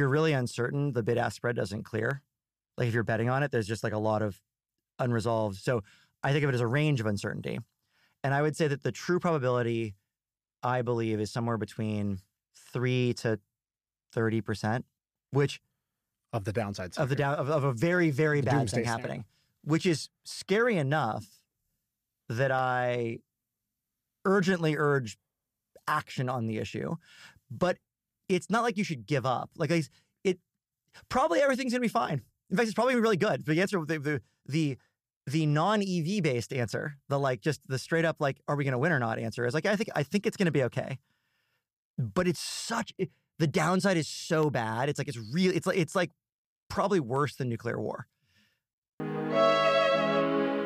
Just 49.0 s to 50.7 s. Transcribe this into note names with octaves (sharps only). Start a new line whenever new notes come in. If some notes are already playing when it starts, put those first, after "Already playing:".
Already playing: D#3 G#3 B3
C#5 E5
E3 G#3 C#4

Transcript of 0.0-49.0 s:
you're really uncertain, the bid ask spread doesn't clear. Like if you're betting on it, there's just like a lot of unresolved. So I think of it as a range of uncertainty. And I would say that the true probability, I believe, is somewhere between three to 30%, which Of the downside of the down of, of a very very The bad thing scenario. happening, which is scary enough that I urgently urge action on the issue. But it's not like you should give up. Like it, probably everything's gonna be fine. In fact, it's probably really good. The answer, the the the, the non EV based answer, the like just the straight up like, are we gonna win or not answer is like I think I think it's gonna be okay. But it's such it- the downside is so bad. It's like it's really it's like it's like probably worse than nuclear war.